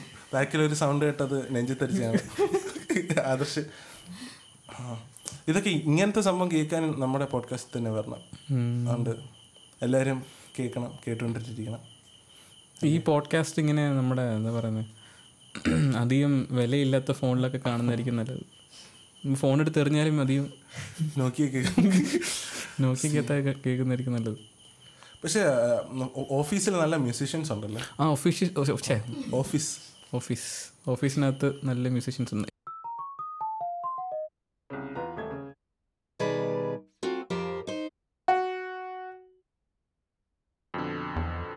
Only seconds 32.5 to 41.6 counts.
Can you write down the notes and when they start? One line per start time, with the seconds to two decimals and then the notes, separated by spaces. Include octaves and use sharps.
32.67 E6
32.84 A#5
32.99 C#6
33.19 D#6
33.41 A5
33.61 F5
33.84 C6
33.98 F#5
34.12 D#5
34.70 C2 C#3
34.95 E2 F4 B4 A#5
35.16 D#1 A3 G#6
35.31 C#3
36.19 B2 D#3 G3 G#4 B4 D5
37.03 C4 F4 F#4 A4
37.30 F2 F3 G4 A#4 C5
37.67 D#4 C5
38.28 F#4
40.74 F2 B2 D3
41.16 E2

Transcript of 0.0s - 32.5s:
ബാക്കിലൊരു സൗണ്ട് കേട്ടത് നെഞ്ചി തരിച്ചാണ് ആദർശ്. ഇതൊക്കെ ഇങ്ങനത്തെ സംഭവം കേൾക്കാൻ നമ്മുടെ പോഡ്കാസ്റ്റ് തന്നെ വരണം. അതുകൊണ്ട് എല്ലാവരും കേൾക്കണം കേട്ടുകൊണ്ടിരിക്കണം. ഈ പോഡ്കാസ്റ്റ് ഇങ്ങനെ നമ്മുടെ എന്താ പറയുന്നത് അധികം വിലയില്ലാത്ത ഫോണിലൊക്കെ കാണുന്നതായിരിക്കും നല്ലത്. ഫോൺ എടുത്ത് എറിഞ്ഞാലും അധികം നോക്കിയേ നോക്കിയൊക്കെ നോക്കിക്കകത്തൊക്കെ കേൾക്കുന്നതായിരിക്കും നല്ലത്. പക്ഷേ ഓഫീസിൽ നല്ല മ്യൂസീഷ്യൻസ് ഉണ്ടല്ലോ? ആ ഓഫീസ് ഓഫീസ് ഓഫീസ് ഓഫീസിനകത്ത് നല്ല മ്യൂസീഷ്യൻസ് ഉണ്ട്.